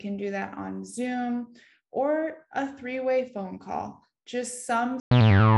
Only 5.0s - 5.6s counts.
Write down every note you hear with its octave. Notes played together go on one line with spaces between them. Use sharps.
B2
A2
G2
A2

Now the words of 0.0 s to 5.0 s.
can do that on Zoom or a three way phone call, just some